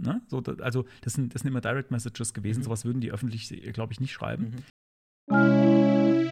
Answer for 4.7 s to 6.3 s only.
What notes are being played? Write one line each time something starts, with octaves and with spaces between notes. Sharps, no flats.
C3 G#3 C#4 E4 G#5 F6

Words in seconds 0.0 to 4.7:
Ne? So, also, das sind, das sind immer Direct Messages gewesen. Sowas würden die öffentlich, glaube ich, nicht schreiben.